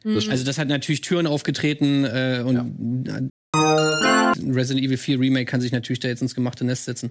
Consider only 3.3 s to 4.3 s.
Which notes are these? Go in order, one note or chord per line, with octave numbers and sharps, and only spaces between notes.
D#3 D#6
F6
F6
A3 C4 F4 F#6